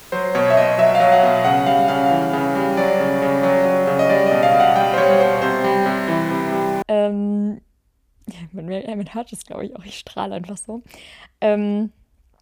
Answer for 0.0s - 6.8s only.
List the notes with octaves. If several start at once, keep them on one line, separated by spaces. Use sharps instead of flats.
F#3 C5
B2 C#5
E5
B2 D#5
F#3 E5
F5
F#3
F#5
B2
C#3 F#5
G3 F5
C#3 F5
E3
C#3
G3
F#3 D5
C#3
C#3
F#3
F#3
C#3
D#5
G3 D5
B2 D#5
F5
B2
F#5
G3 G5
C5
G3 C#5
B2 C5
C3 C5
G3
C3
E3
C3
G3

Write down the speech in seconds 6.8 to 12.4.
ähm, ja, man, man hört es, glaube ich, auch. Ich strahle einfach so. Ähm,